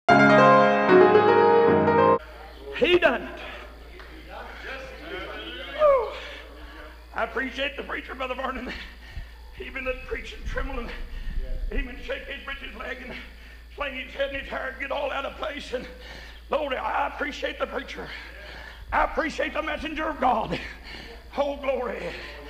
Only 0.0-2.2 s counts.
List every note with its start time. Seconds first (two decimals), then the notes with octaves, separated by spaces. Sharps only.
0.09 C#2 C#3 G#3 F5
0.19 F5
0.30 D#5
0.38 C5
0.88 G#2 F#3 F#4
1.01 G#4
1.15 G#4
1.28 A#4
1.67 F#2 D#3 G#3
1.87 A#4
1.98 C5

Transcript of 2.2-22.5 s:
He done it. Woo. I appreciate the preacher, Brother Vernon. He been that preaching, trembling. He been shake his breeches leg and sling his head and his hair get all out of place. And Lord, I appreciate the preacher. I appreciate the messenger of God. Oh, glory.